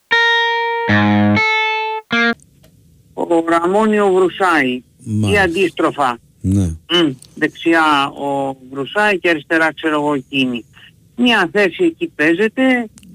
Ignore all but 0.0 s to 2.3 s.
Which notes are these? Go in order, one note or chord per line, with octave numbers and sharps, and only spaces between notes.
A#4
G#2
A4
A#3